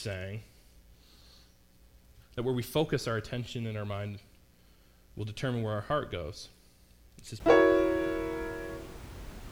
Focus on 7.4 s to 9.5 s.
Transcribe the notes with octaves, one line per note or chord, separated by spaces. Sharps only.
E4 F#4 A#4 C#5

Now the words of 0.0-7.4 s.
saying that where we focus our attention and our mind will determine where our heart goes. That's his